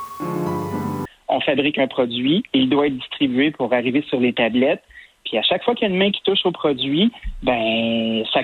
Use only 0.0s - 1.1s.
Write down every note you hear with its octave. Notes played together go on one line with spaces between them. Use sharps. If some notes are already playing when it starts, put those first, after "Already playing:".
Already playing: C#6
D3 F3 G#3
G2 B5
D3 G3 B3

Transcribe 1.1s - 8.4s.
on fabrique un produit, il doit être distribué pour arriver sur les tablettes. Puis à chaque fois qu'il y a une main qui touche au produit, ben ça